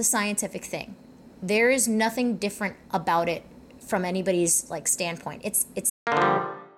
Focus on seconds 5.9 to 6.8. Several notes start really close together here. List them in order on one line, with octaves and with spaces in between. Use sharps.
A#3 D3 F3 G3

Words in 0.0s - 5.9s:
scientific thing. There is nothing different about it from anybody's like standpoint. It's it's